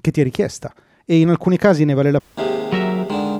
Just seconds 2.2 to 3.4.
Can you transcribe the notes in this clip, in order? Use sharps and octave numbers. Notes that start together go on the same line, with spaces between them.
D#2 C3 G#3
F#3 A#4 E5
D3 D#3 G#3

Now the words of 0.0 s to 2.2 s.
che ti è richiesta. E in alcuni casi ne vale la